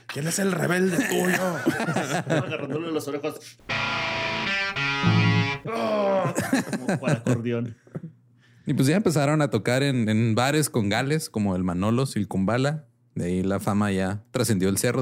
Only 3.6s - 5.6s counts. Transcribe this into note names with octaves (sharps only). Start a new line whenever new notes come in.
A2 C#3
G3
C#3
A2 E3 F3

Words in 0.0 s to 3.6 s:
¿Quién es el rebelde tuyo? Agarrándole los orejos.